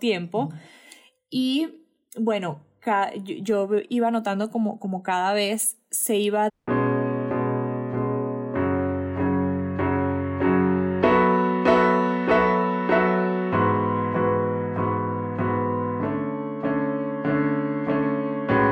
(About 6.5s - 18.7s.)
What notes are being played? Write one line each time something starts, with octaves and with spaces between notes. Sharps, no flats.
B2 G#3 C#4
B2 G#3 C#4
B2 G#3 C#4
F#2 C#3 F#3 C#4
F#2 C#3 F#3 C#4
F#2 C#3 F#3 C#4
F#2 C#3 F#3 C#4
F#3 B3 F#4 A4 E5
F#3 B3 F#4 A4 E5
F#3 B3 F#4 A4 E5
F#3 B3 F#4 A4 E5
G#2 E3 B3 F#4
G#2 E3 B3 F#4
G#2 E3 B3 F#4
G#2 E3 B3 F#4
D3 A3 C#4
D3 A3 C#4
D3 A3 C#4
D3 A3 C#4
A2 G#3 C#4 F#4 B4